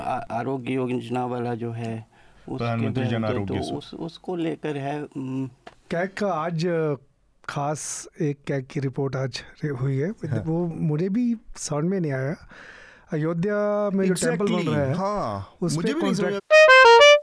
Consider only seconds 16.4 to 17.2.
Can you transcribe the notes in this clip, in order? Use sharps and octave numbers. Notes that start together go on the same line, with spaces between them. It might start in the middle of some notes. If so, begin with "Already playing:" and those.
D#5
C5
A#4
D5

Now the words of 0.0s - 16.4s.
आरोग्य योजना वाला जो है उसके जन तो- आरोग्य तो उस, उसको लेकर है कैग का आज खास एक कैक की रिपोर्ट आज हुई है। हाँ। वो मुझे भी समझ में नहीं आया। अयोध्या में जो टेंपल बन रहा है हाँ उस मुझे पे भी नहीं समझ में आया,